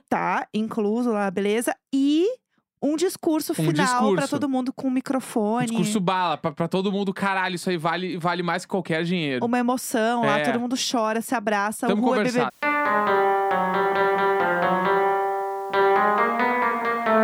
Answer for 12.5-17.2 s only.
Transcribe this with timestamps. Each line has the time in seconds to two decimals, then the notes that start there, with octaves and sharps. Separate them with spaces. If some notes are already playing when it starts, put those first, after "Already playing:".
12.63 D4
12.85 G#3
13.07 G3
13.51 F#3
13.74 G3
13.95 G3
14.18 G3
14.40 F3
14.62 F#3
14.85 G3
15.73 G3
15.96 G#3
16.18 A#3
16.40 B3
16.62 A#3
16.85 A#3
17.06 A3